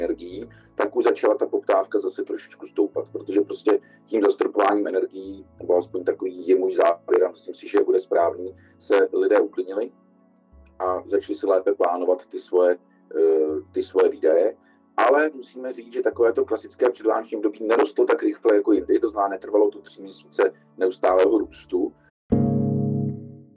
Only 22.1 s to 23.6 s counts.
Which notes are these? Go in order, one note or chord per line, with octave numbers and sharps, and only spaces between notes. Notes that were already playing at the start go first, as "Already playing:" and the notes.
G#2 C#3 A#3